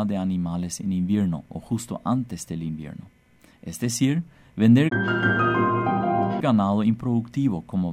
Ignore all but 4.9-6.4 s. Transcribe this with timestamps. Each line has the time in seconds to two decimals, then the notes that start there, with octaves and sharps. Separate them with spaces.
4.91 A#2 G3 G6
5.08 F6
5.23 A#2 G3 G6
5.39 D#6
5.54 A#2 G3 C6
5.86 A#2 G3 G5
6.03 F5
6.18 A#2 G3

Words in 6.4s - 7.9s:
ganado improductivo como